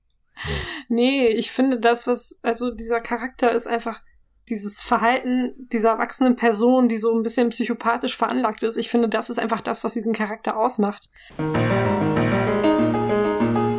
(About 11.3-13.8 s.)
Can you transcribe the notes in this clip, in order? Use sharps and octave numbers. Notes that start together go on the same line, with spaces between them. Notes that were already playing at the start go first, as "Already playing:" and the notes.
D#3
A#1
G3
G#2
D#3
A#1
G3
G#3
D#4
A#2
G#4
G#3
D#4
A#2
G#4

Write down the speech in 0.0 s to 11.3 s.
nee. nee, ich finde das, was, also dieser Charakter ist einfach dieses Verhalten dieser erwachsenen Person, die so ein bisschen psychopathisch veranlagt ist. Ich finde, das ist einfach das, was diesen Charakter ausmacht.